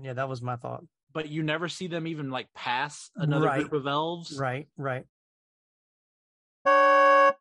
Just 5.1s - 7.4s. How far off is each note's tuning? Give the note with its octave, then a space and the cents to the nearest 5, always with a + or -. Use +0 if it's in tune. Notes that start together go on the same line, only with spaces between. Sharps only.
D4 +0 C#5 +0 F#5 +45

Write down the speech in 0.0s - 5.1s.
Yeah, that was my thought. but you never see them even like pass another Right. group of elves. Right, right.